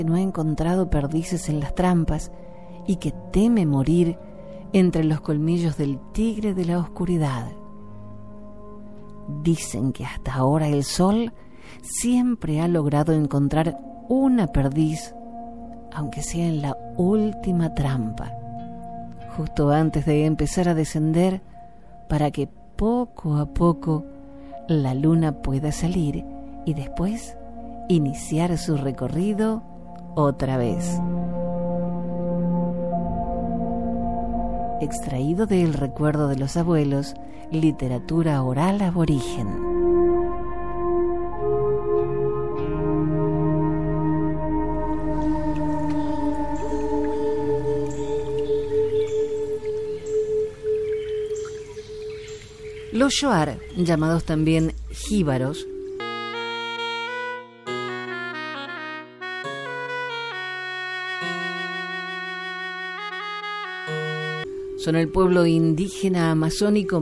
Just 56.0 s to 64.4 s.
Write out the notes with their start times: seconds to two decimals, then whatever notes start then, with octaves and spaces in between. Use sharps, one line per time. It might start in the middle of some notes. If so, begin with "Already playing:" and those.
Already playing: A#2 G#4
56.34 A#4
56.78 A#4
57.07 B4
57.67 B2 G#4
57.89 F#4
58.07 F#4
58.10 F4
58.33 D#4
58.55 C#4
58.67 F4
58.77 D#4
59.21 F#4
59.44 C#3 C#5
59.66 B4
59.88 B4
60.10 A#4
60.32 F#4
61.22 F3
62.98 G#4
63.11 F#4
63.20 G#4
63.42 G#4
63.65 F#4
63.87 D#3